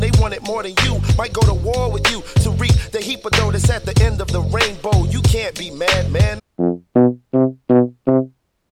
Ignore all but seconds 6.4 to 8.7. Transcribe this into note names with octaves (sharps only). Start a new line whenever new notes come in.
F2
B2
C3
B2
C3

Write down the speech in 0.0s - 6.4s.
They want it more than you. Might go to war with you to reap the heap of dough that's at the end of the rainbow. You can't be mad, man.